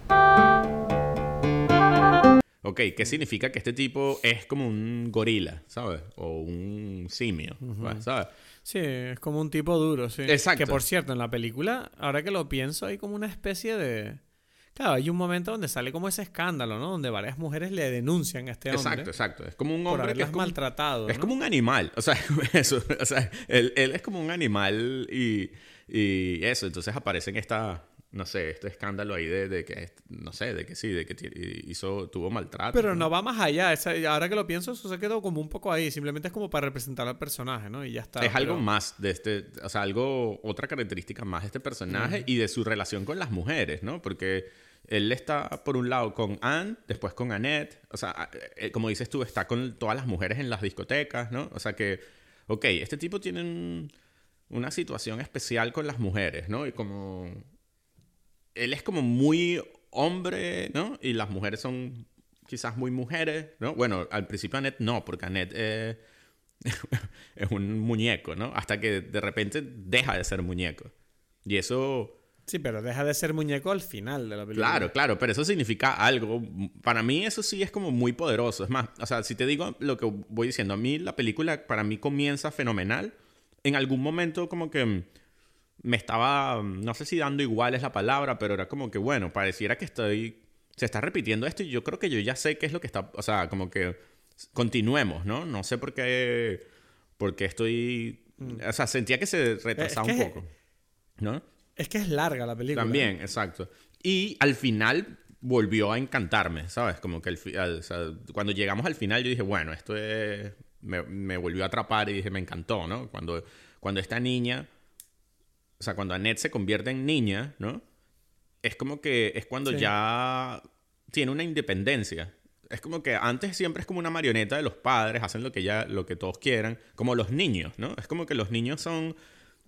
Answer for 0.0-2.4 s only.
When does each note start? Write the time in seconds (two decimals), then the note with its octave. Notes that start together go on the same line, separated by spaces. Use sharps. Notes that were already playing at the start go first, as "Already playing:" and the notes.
0.10 D2 G4
0.37 A3
0.63 D2
0.90 D2
1.16 D2
1.43 D3
1.69 D3 F4
1.80 G4
1.91 F4
1.96 D2
2.01 G4
2.11 F4
2.21 C4 G4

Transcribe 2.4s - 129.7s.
ok, ¿qué significa que este tipo es como un gorila, ¿sabes? O un simio, ¿sabes? Sí, es como un tipo duro, sí. Exacto. Que por cierto, en la película, ahora que lo pienso, hay como una especie de. Claro, hay un momento donde sale como ese escándalo, ¿no? Donde varias mujeres le denuncian a este hombre Exacto, exacto. Es como un por hombre que es como, maltratado. es ¿no? como un animal. O sea, eso. O sea, él, él es como un animal y, y eso. Entonces aparece en esta, no sé, este escándalo ahí de, de que, no sé, de que sí, de que hizo, tuvo maltrato. Pero no va más allá. esa- ahora que lo pienso, eso se quedó como un poco ahí. Simplemente es como para representar al personaje, ¿no? Y ya está. Es algo más de este, o sea, algo, otra característica más de este personaje y de su relación con las mujeres, ¿no? Porque él está, por un lado, con Anne, después con Annette, o sea, eh, como dices tú, está con todas las mujeres en las discotecas, ¿no? O sea que, ok, este tipo tiene un- una situación especial con las mujeres, ¿no? Y como, él es como muy hombre, ¿no? Y las mujeres son quizás muy mujeres, ¿no? Bueno, al principio Annette no, porque Annette eh, es un muñeco, ¿no? Hasta que de repente deja de ser muñeco. Y eso, Sí, pero deja de ser muñeco al final de la película. claro, claro, pero eso significa algo. Para mí eso sí es como muy poderoso. Es más, o sea, si te digo lo que voy diciendo, a mí la película para mí comienza fenomenal. En algún momento como que me estaba, no sé si dando igual es la palabra, pero era como que, bueno, pareciera que estoy, se está repitiendo esto y yo creo que yo ya sé qué es lo que está, o sea, como que continuemos, ¿no? No sé por qué, por qué estoy, o sea, sentía que se retrasaba Es un poco, ¿no? Es que es larga la película. También, exacto. Y al final volvió a encantarme, ¿sabes? Como que al- o sea, cuando llegamos al final yo dije, bueno, esto es... Me, me volvió a atrapar y dije, me encantó, ¿no? Cuando, cuando esta niña, o sea, cuando Annette se convierte en niña, ¿no? Es como que es cuando Sí. ya tiene una independencia. Es como que antes siempre es como una marioneta de los padres, hacen lo que ya, lo que todos quieran, como los niños, ¿no? Es como que los niños son